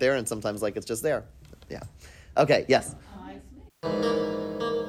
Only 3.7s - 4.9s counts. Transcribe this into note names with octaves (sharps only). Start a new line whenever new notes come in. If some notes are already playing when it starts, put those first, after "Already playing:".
A#1 G#2 E3
A#3 A#4
A#3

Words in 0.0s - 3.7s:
there, and sometimes like it's just there. Yeah. Okay. Yes. I,